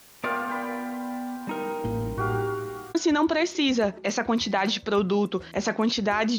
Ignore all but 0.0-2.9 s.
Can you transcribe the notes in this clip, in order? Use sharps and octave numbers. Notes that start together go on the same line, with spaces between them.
B3 F4 A#4 D5 F5 G5
G5 B5
G3 D#4 A#4
A1 A2 A#3
A2 F#4 G4 F5